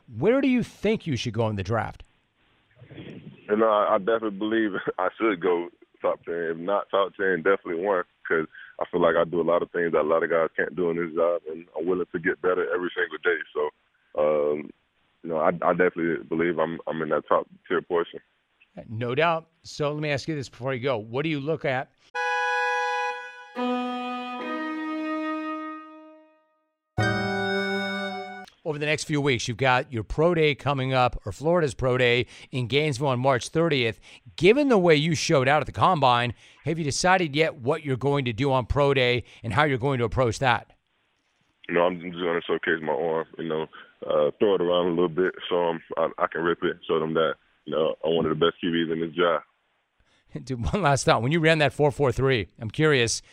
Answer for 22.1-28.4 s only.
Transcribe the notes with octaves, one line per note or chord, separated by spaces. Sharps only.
B4 G#5
B3
D#4
A2 G3 D#5 F#5 G6